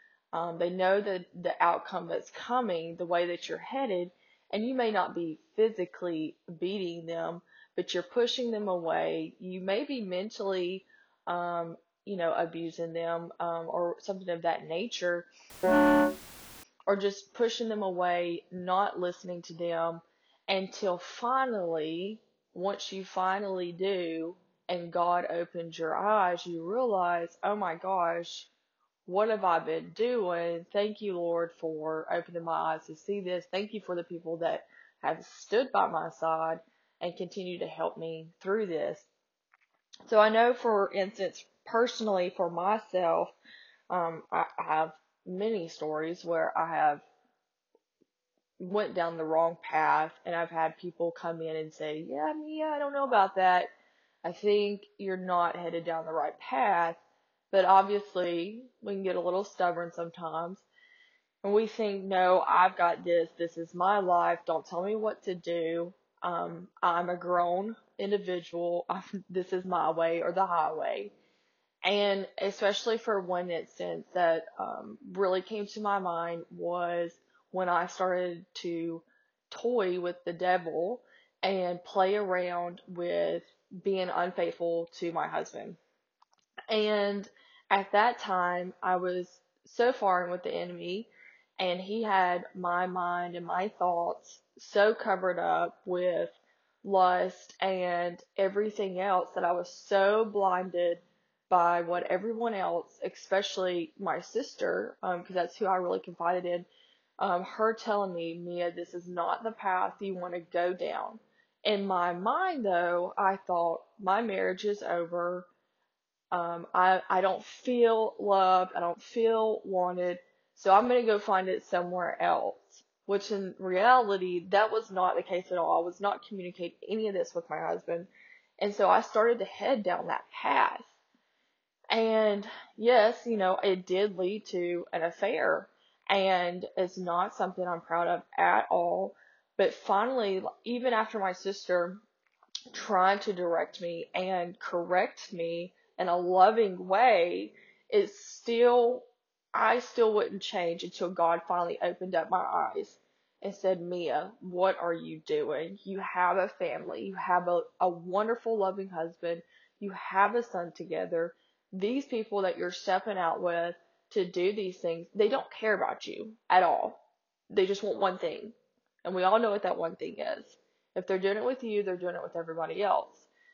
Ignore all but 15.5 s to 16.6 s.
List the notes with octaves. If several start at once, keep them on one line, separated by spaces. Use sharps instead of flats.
F#3 A3 D4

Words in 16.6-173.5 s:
or just pushing them away, not listening to them until finally, once you finally do, and God opens your eyes, you realize, oh my gosh, what have I been doing? Thank you, Lord, for opening my eyes to see this. Thank you for the people that have stood by my side and continue to help me through this. So I know, for instance, personally for myself, um, I, I have many stories where I have went down the wrong path and I've had people come in and say, yeah, Mia, I don't know about that. I think you're not headed down the right path. But obviously we can get a little stubborn sometimes and we think, no, I've got this. This is my life. Don't tell me what to do. Um, I'm a grown individual. this is my way or the highway. And especially for one instance that um, really came to my mind was when I started to toy with the devil and play around with being unfaithful to my husband. And at that time, I was so far in with the enemy, and he had my mind and my thoughts so covered up with lust and everything else that I was so blinded by what everyone else, especially my sister, um, because um, that's who I really confided in, um, her telling me, Mia, this is not the path you want to go down. In my mind, though, I thought my marriage is over. Um, I, I don't feel loved. I don't feel wanted. So I'm to go find it somewhere else. Which in reality, that was not the case at all. I was not communicating any of this with my husband. And so I started to head down that path. And yes, you know, it did lead to an affair and it's not something I'm proud of at all. But finally, even after my sister tried to direct me and correct me in a loving way, it's still, I still wouldn't change until God finally opened up my eyes and said, Mia, what are you doing? You have a family. You have a, a wonderful, loving husband. You have a son together. These people that you're stepping out with to do these things, they don't care about you at all. They just want one thing. And we all know what that one thing is. If they're doing it with you, they're doing it with everybody else.